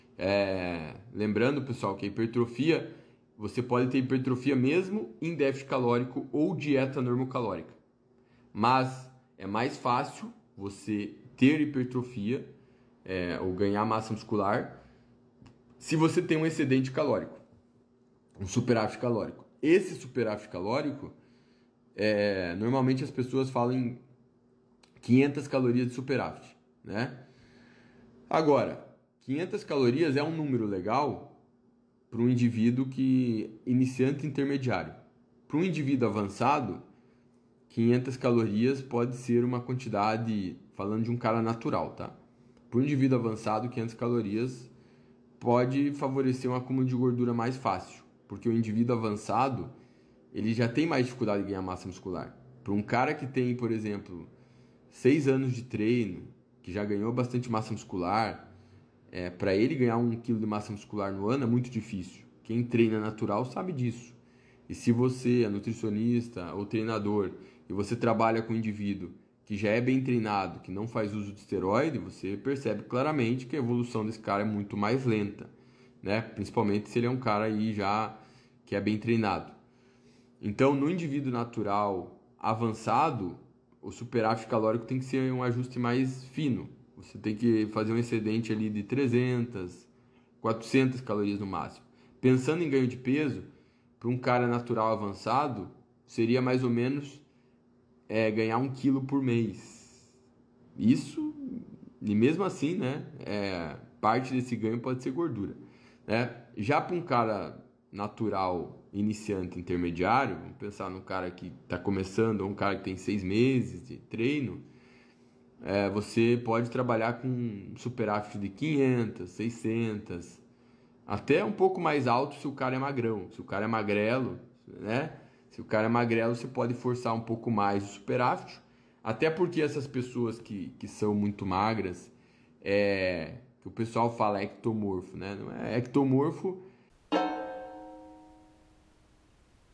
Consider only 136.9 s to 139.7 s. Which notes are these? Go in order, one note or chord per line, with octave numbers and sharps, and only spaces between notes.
D#4 A4 A#4 C5 F#5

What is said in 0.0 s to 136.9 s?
É, lembrando, pessoal, que a hipertrofia, você pode ter hipertrofia mesmo em déficit calórico ou dieta normocalórica. Mas é mais fácil você ter hipertrofia é, ou ganhar massa muscular se você tem um excedente calórico, um superávit calórico. Esse superávit calórico, é, normalmente as pessoas falam em 500 calorias de superávit, né? Agora, 500 calorias é um número legal para um indivíduo que iniciante intermediário. Para um indivíduo avançado, 500 calorias pode ser uma quantidade, falando de um cara natural, tá? Para um indivíduo avançado, 500 calorias pode favorecer um acúmulo de gordura mais fácil, porque o indivíduo avançado ele já tem mais dificuldade de ganhar massa muscular. Para um cara que tem, por exemplo, 6 anos de treino, que já ganhou bastante massa muscular, é, para ele ganhar um quilo de massa muscular no ano é muito difícil. Quem treina natural sabe disso. E se você é nutricionista ou treinador e você trabalha com um indivíduo que já é bem treinado, que não faz uso de esteroide, você percebe claramente que a evolução desse cara é muito mais lenta, né? Principalmente se ele é um cara aí já que é bem treinado. Então, no indivíduo natural avançado, o superávit calórico tem que ser um ajuste mais fino. Você tem que fazer um excedente ali de 300, 400 calorias no máximo. Pensando em ganho de peso, para um cara natural avançado, seria mais ou menos é, ganhar um quilo por mês. Isso, e mesmo assim, né, é, parte desse ganho pode ser gordura. Né? Já para um cara natural, iniciante, intermediário, vamos pensar no cara que está começando, ou um cara que tem seis meses de treino, é, você pode trabalhar com superávit de 500, 600, até um pouco mais alto se o cara é magrão. Se o cara é magrelo, né? Se o cara é magrelo, você pode forçar um pouco mais o superávit. Até porque essas pessoas que, que são muito magras, é, que o pessoal fala ectomorfo, né? Não é ectomorfo,